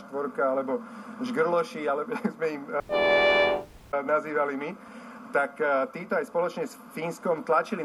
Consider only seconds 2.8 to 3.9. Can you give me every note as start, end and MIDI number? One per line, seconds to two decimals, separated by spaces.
2.91 3.56 40
2.91 3.56 50
2.91 3.56 55
2.91 3.56 56
2.91 3.56 66
2.91 3.56 74